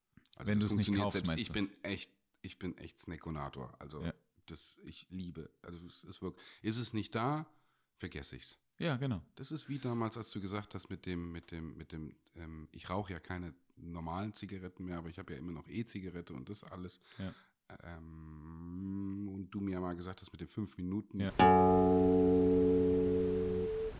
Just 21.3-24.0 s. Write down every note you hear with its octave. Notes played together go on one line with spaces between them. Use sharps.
F#2 A4